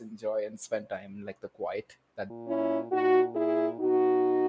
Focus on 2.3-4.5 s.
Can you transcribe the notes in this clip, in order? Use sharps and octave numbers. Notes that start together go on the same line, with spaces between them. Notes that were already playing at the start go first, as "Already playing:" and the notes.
Already playing: A#2
C#4 E4
A#2 D#4 F#4
E4 G#4
B2 D#4 F#4